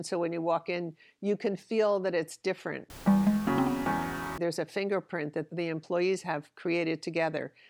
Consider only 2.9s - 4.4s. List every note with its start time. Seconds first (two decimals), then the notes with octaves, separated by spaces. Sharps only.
3.06 E2 G3
3.27 G#3
3.47 C#3 F#3 A#3
3.58 C4
3.67 B3
3.86 E2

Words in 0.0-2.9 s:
So when you walk in you can feel that it's different.